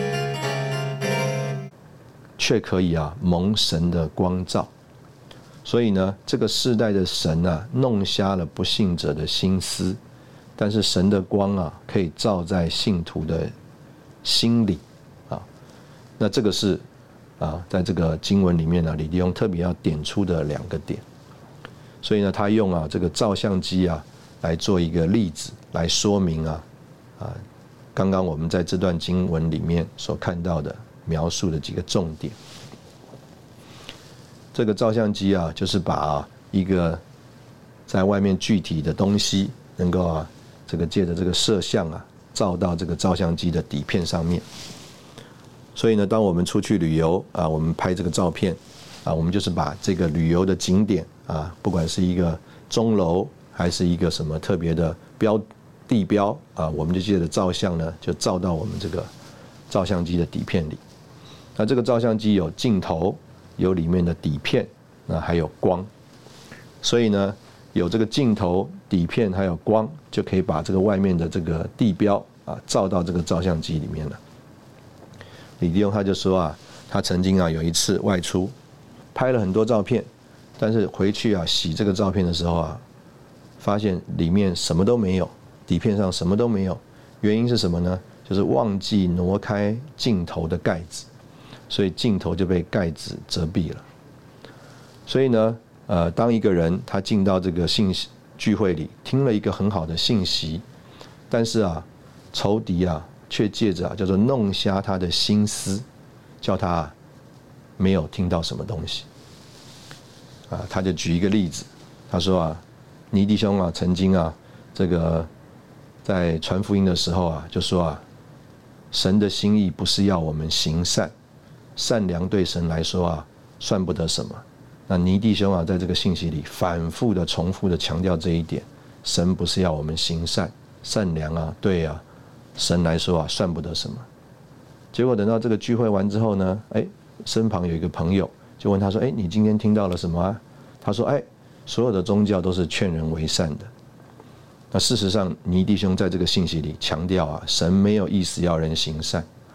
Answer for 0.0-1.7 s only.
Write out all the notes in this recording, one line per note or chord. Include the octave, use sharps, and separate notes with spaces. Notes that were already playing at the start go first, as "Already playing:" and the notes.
Already playing: C#2 C#3 G3
F4
D#4
C#2 C3 G3 C#4
F4
C#2 C3 G3 C5
A#4
C5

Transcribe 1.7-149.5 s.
却可以啊蒙神的光照。所以呢，这个世代的神啊弄瞎了不信者的心思，但是神的光啊可以照在信徒的心里。那这个是啊，在这个经文里面呢，李弟兄特别要点出的两个点。所以呢，他用啊这个照相机啊。来做一个例子来说明啊啊，刚刚我们在这段经文里面所看到的描述的几个重点。这个照相机啊，就是把一个在外面具体的东西，能够啊这个借着这个摄像啊，照到这个照相机的底片上面。所以呢，当我们出去旅游啊，我们拍这个照片啊，我们就是把这个旅游的景点啊，不管是一个钟楼。还是一个什么特别的标地标啊？我们就借着照相呢，就照到我们这个照相机的底片里。那这个照相机有镜头，有里面的底片，那还有光。所以呢，有这个镜头、底片还有光，就可以把这个外面的这个地标啊照到这个照相机里面了。李弟兄他就说啊，他曾经啊有一次外出，拍了很多照片，但是回去啊洗这个照片的时候啊。发现里面什么都没有，底片上什么都没有，原因是什么呢？就是忘记挪开镜头的盖子，所以镜头就被盖子遮蔽了。所以呢，呃，当一个人他进到这个信息聚会里，听了一个很好的信息，但是啊，仇敌啊却借着啊叫做弄瞎他的心思，叫他没有听到什么东西。啊，他就举一个例子，他说啊。尼弟兄啊，曾经啊，这个在传福音的时候啊，就说啊，神的心意不是要我们行善，善良对神来说啊，算不得什么。那尼弟兄啊，在这个信息里反复的、重复的强调这一点：神不是要我们行善，善良啊，对啊，神来说啊，算不得什么。结果等到这个聚会完之后呢，哎，身旁有一个朋友就问他说：“哎，你今天听到了什么啊？”他说：“哎。”所有的宗教都是劝人为善的。那事实上，尼弟兄在这个信息里强调啊，神没有意思要人行善。